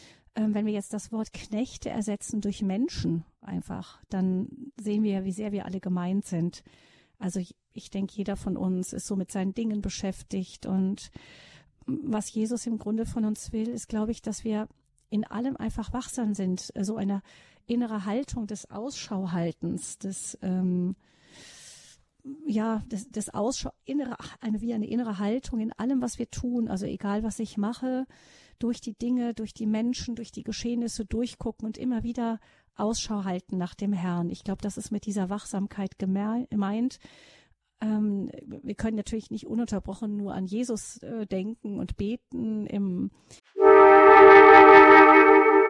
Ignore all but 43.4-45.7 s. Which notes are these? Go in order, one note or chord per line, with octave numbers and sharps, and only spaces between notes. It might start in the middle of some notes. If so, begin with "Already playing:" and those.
D#4 G4 A4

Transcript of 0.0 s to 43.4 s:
Ähm, wenn wir jetzt das Wort Knechte ersetzen durch Menschen einfach, dann sehen wir ja, wie sehr wir alle gemeint sind. Also ich, ich denke, jeder von uns ist so mit seinen Dingen beschäftigt und was Jesus im Grunde von uns will, ist, glaube ich, dass wir in allem einfach wachsam sind, so eine innere Haltung des Ausschauhaltens, des ähm, ja, das, das Ausschau, innere, eine, wie eine innere Haltung in allem, was wir tun. Also egal, was ich mache, durch die Dinge, durch die Menschen, durch die Geschehnisse durchgucken und immer wieder Ausschau halten nach dem Herrn. Ich glaube, das ist mit dieser Wachsamkeit gemeint. Ähm, wir können natürlich nicht ununterbrochen nur an Jesus äh, denken und beten im,